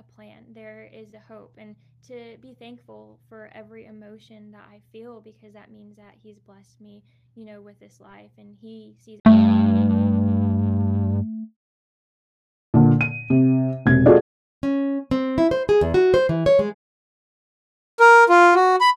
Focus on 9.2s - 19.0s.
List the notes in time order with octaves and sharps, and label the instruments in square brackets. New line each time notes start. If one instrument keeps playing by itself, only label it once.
[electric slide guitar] G2 [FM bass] A3
[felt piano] A#2 D3
D#7
C3
E1 C3 G#6
F4 F#4 G#4 A4 D5 D#5
[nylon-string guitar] C#4
C4
E4
C5
G#4
E2
F#4
C5
E3
C#5
G#3
[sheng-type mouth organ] A#4
F4
F#4
B5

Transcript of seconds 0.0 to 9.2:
plan, there is a hope, and to be thankful for every emotion that I feel because that means that He's blessed me, you know, with this life and He sees